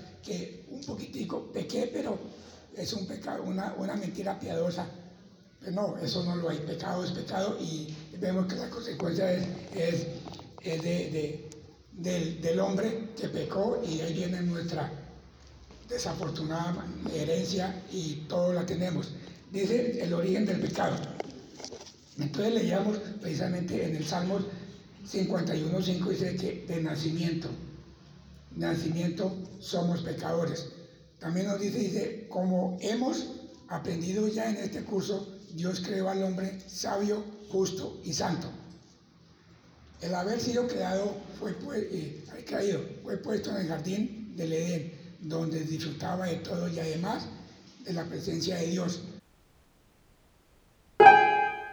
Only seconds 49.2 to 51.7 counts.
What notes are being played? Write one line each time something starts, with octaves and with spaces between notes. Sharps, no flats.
G#4 G5 G#5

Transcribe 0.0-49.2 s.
Que un poquitico pequé, pero es un pecado, una, una mentira piadosa. Pero no, eso no lo hay. Pecado es pecado y vemos que la consecuencia es, es, de, del, del, hombre que pecó y ahí viene nuestra desafortunada herencia y todo la tenemos. Dice el origen del pecado. Entonces leíamos precisamente en el Salmo 51.5 dice que de nacimiento, nacimiento somos pecadores. También nos dice, dice, como hemos aprendido ya en este curso, Dios creó al hombre sabio, justo y santo. El haber sido creado fue, eh, caído, fue puesto en el jardín del Edén, donde disfrutaba de todo y además de la presencia de Dios.